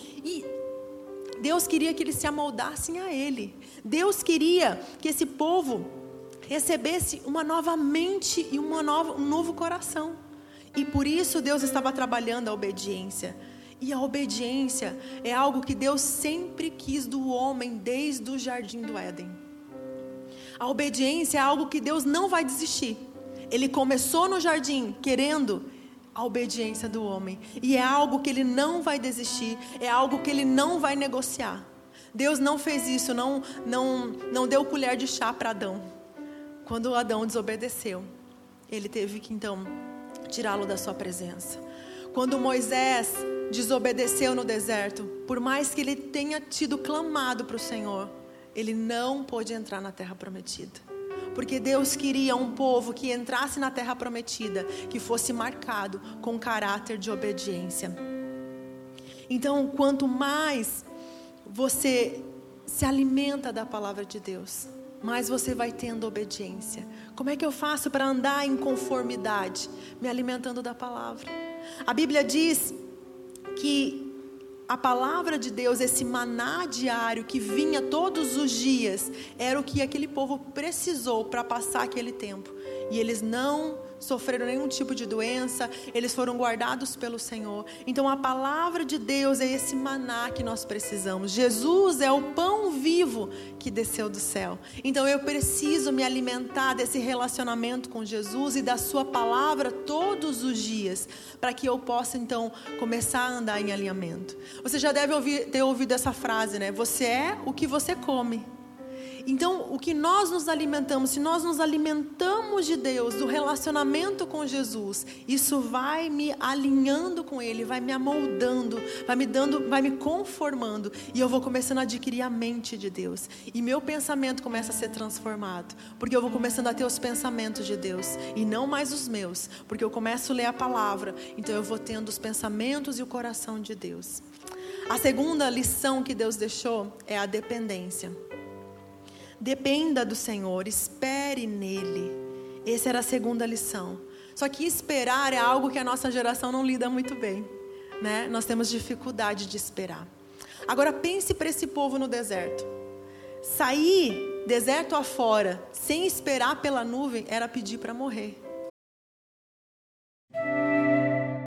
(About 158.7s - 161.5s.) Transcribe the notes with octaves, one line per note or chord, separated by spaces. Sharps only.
C3 D4 E5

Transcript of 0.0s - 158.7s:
E Deus queria que eles se amoldassem a Ele. Deus queria que esse povo recebesse uma nova mente e uma nova, um novo coração. E por isso Deus estava trabalhando a obediência. E a obediência é algo que Deus sempre quis do homem desde o jardim do Éden. A obediência é algo que Deus não vai desistir. Ele começou no jardim querendo a obediência do homem. E é algo que ele não vai desistir, é algo que ele não vai negociar. Deus não fez isso, não não não deu colher de chá para Adão. Quando Adão desobedeceu, ele teve que então tirá-lo da sua presença. Quando Moisés desobedeceu no deserto, por mais que ele tenha tido clamado para o Senhor, ele não pôde entrar na terra prometida. Porque Deus queria um povo que entrasse na terra prometida, que fosse marcado com caráter de obediência. Então, quanto mais você se alimenta da palavra de Deus, mais você vai tendo obediência. Como é que eu faço para andar em conformidade? Me alimentando da palavra. A Bíblia diz que a palavra de Deus, esse maná diário que vinha todos os dias, era o que aquele povo precisou para passar aquele tempo. E eles não sofreram nenhum tipo de doença, eles foram guardados pelo Senhor. Então a palavra de Deus é esse maná que nós precisamos. Jesus é o pão vivo que desceu do céu. Então eu preciso me alimentar desse relacionamento com Jesus e da Sua palavra todos os dias, para que eu possa então começar a andar em alinhamento. Você já deve ouvir, ter ouvido essa frase, né? Você é o que você come. Então, o que nós nos alimentamos, se nós nos alimentamos de Deus, do relacionamento com Jesus, isso vai me alinhando com Ele, vai me amoldando, vai me dando, vai me conformando, e eu vou começando a adquirir a mente de Deus. E meu pensamento começa a ser transformado, porque eu vou começando a ter os pensamentos de Deus e não mais os meus, porque eu começo a ler a palavra, então eu vou tendo os pensamentos e o coração de Deus. A segunda lição que Deus deixou é a dependência. Dependa do Senhor, espere nele. Essa era a segunda lição. Só que esperar é algo que a nossa geração não lida muito bem, né? Nós temos dificuldade de esperar. Agora pense para esse povo no deserto. Sair deserto afora, sem esperar pela nuvem, era pedir para morrer.